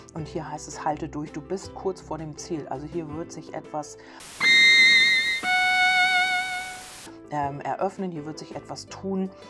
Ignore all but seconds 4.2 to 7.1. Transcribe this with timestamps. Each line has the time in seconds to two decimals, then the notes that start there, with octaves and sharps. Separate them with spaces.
4.42 A#6 C7
5.45 F#5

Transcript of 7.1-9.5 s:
ähm, eröffnen, hier wird sich etwas tun.